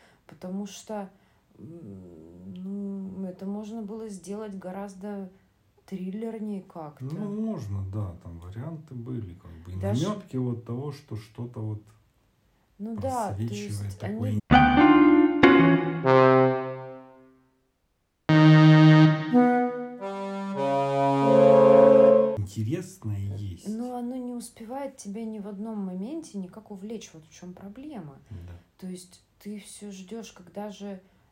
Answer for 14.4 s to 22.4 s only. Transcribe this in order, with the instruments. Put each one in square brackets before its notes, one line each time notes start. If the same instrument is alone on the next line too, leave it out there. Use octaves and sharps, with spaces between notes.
[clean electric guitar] D2 B3 F#5 G5
D4 D#4 F4
B3 C#4 F4 F#4
E3 C#4
[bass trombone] C3
[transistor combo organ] D#3
[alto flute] B3
[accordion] G3
C#3
[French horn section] A3 C5 C#5